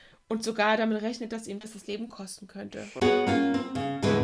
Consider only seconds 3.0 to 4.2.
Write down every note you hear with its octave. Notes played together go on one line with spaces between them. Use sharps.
B3 F#4 G#4 C#5 F#5
A#3 C#4 F4
C4
C#3
E2 A2 D3 G#3 C4 B4